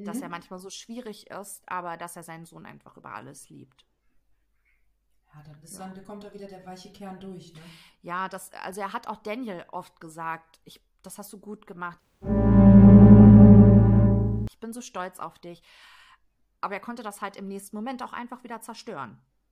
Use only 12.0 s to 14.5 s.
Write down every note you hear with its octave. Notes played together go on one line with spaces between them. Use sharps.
A1 G3 G#3